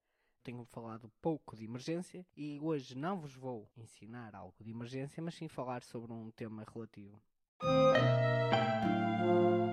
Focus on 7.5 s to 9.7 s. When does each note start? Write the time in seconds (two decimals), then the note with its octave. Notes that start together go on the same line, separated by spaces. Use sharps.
7.62 D1 D#3 C4 C5 D#6
7.95 B2 A#3 D4 D#5 E5
8.52 A2 G5
8.82 F#3 D4 E4 F5
9.15 F3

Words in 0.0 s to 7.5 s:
Tenho falado pouco de emergência e hoje não vos vou ensinar algo de emergência, mas sim falar sobre um tema relativo.